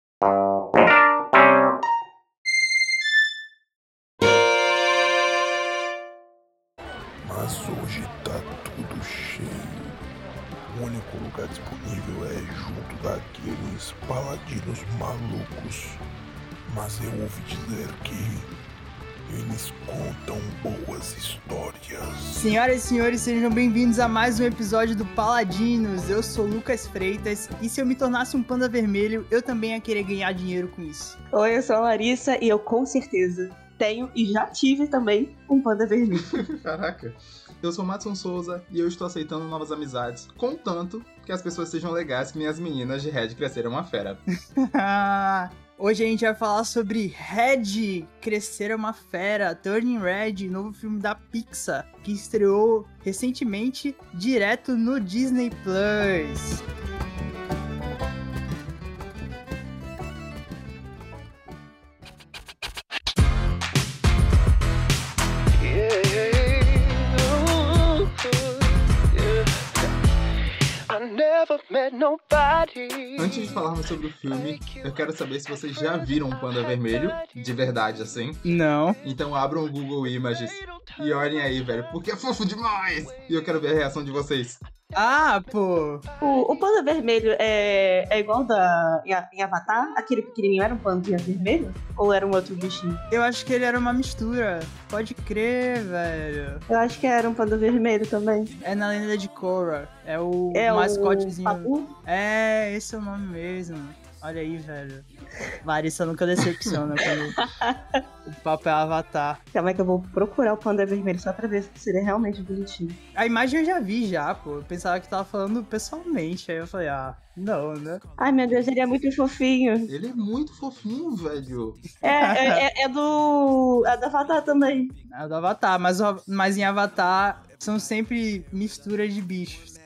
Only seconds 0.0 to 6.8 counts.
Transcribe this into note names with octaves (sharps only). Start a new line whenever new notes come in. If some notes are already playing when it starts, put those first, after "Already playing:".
G2
A#1 D#2 G#2
D4 A#4
C3 G3 C4 C#4
A#5
C7
A6
F4 A#4 C5 D5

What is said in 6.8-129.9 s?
Mas hoje tá tudo cheio. O único lugar disponível é junto daqueles paladinos malucos. Mas eu ouvi dizer que eles contam boas histórias. Senhoras e senhores, sejam bem-vindos a mais um episódio do Paladinos. Eu sou Lucas Freitas e se eu me tornasse um panda vermelho, eu também ia querer ganhar dinheiro com isso. Oi, eu sou a Larissa e eu com certeza tenho e já tive também um panda vermelho. Caraca. Eu sou Matson Souza e eu estou aceitando novas amizades, contanto que as pessoas sejam legais que minhas meninas de Red cresceram uma fera. Hoje a gente vai falar sobre Red, Crescer é uma Fera, Turning Red, novo filme da Pixar, que estreou recentemente direto no Disney Plus. Antes de falarmos sobre o filme, eu quero saber se vocês já viram um panda vermelho, de verdade, assim. Não. Então abram o Google Images e olhem aí, velho, porque é fofo demais! E eu quero ver a reação de vocês. Ah, pô! O, o panda vermelho é, é igual da, em, em Avatar? Aquele pequenininho era um panda vermelho? Ou era um outro bichinho? Eu acho que ele era uma mistura. Pode crer, velho. Eu acho que era um panda vermelho também. É na lenda de Korra. É o É mascotezinho. o Papu? É, esse é o nome mesmo. Olha aí, velho. Larissa nunca decepciona quando o papo é Avatar. Calma aí que eu vou procurar o panda vermelho só pra ver se seria realmente bonitinho. A imagem eu já vi já, pô. Eu pensava que tava falando pessoalmente. Aí eu falei, ah, não, né? Ai meu Deus, ele é muito fofinho. Ele é muito fofinho, velho. É, é, é- é do. É do Avatar também. É do Avatar, mas, mas em Avatar são sempre misturas de bichos.